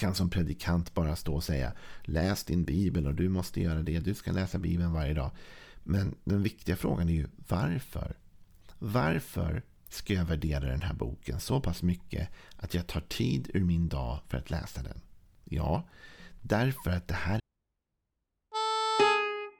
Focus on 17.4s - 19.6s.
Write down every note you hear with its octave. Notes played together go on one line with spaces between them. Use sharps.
A4
G#4